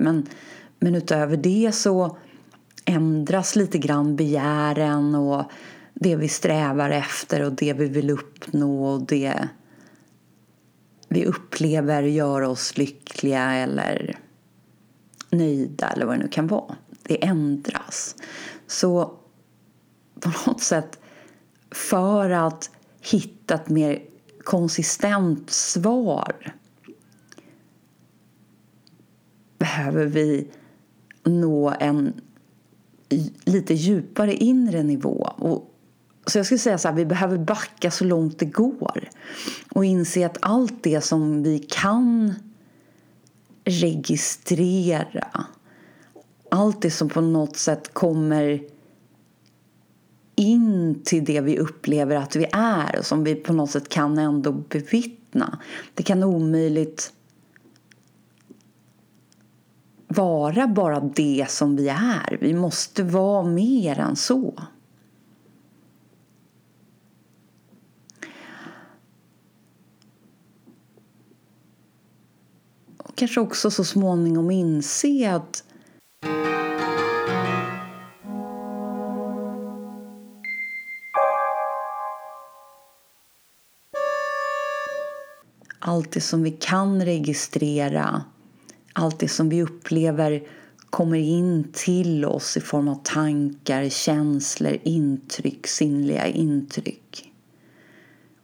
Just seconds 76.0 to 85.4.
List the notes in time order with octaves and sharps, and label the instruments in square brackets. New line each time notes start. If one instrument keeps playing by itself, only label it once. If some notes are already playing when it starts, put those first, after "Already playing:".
[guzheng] D#3 G#3
C4 F#4 D#5 G5
F4 G#4 A#4
F4 G#4 D5
B2 F#3 F4
D#5 E5
[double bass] G#3 B3
[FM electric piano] C7
C#5 D#5 G5 G#5 C6 D6
[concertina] C#5 D5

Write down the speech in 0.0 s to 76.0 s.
Men, men utöver det så ändras lite grann begären och det vi strävar efter och det vi vill uppnå och det vi upplever gör oss lyckliga eller nöjda eller vad det nu kan vara. Det ändras. Så på något sätt för att hitta ett mer konsistent svar behöver vi nå en lite djupare inre nivå. Och, så jag skulle säga så här, vi behöver backa så långt det går och inse att allt det som vi kan registrera allt det som på något sätt kommer in till det vi upplever att vi är och som vi på något sätt kan ändå bevittna. Det kan omöjligt vara bara det som vi är. Vi måste vara mer än så. Och kanske också så småningom inse att